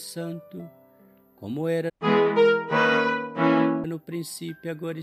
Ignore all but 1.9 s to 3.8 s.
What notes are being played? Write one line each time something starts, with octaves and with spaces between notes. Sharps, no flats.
E3 G#3 B3 G#4
A#4
D#3 A#3 C#4 B4
E3 A#3 C#4